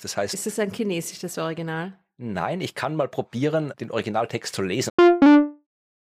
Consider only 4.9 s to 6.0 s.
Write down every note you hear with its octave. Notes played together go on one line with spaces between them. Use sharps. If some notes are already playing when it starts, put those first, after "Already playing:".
F4
C#4
D4